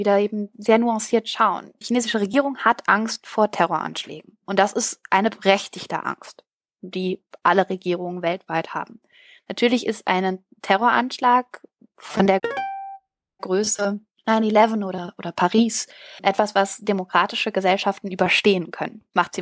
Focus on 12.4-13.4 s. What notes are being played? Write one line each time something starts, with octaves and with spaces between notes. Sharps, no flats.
A#4
C#5
G5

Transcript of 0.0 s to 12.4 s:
wieder eben sehr nuanciert schauen. Die chinesische Regierung hat Angst vor Terroranschlägen. Und das ist eine berechtigte Angst, die alle Regierungen weltweit haben. Natürlich ist ein Terroranschlag von der